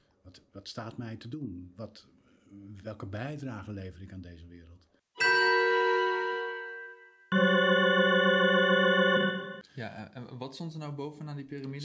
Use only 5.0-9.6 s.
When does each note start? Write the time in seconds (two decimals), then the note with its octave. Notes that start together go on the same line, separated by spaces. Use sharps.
5.20 F#4 A#4 B5 G6 B6 E7
7.32 F#3 G3 C5 C#5 F#6 A6